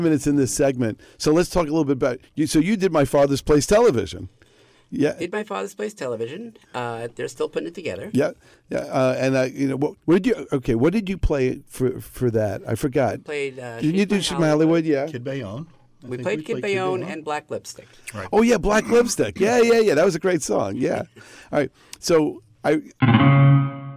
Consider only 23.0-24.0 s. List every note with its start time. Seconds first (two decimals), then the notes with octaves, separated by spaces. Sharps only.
23.02 C3
23.08 A#2
23.14 A2
23.20 C#3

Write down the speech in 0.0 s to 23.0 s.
minutes in this segment, so let's talk a little bit about you. So you did my father's place television. Yeah, Did my father's place television? Uh, they're still putting it together. yeah, yeah. Uh, and uh, you know, what, what did you? Okay, what did you play for for that? I forgot. Played. Uh, Didn't you She's do My Shema Hollywood? Yeah. Kid Bayonne. I We played Kid Bayonne and Black Lipstick. Oh yeah, Black Lipstick. Yeah, yeah, yeah. That was a great song. Yeah. All right. So I